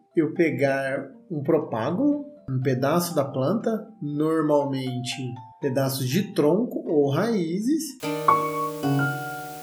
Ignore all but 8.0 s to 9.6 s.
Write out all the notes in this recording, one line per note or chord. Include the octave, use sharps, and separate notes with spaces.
D#3 D4
C#6
C#3 F#4
F6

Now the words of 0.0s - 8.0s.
eu pegar um propágulo, um pedaço da planta, normalmente pedaços de tronco ou raízes,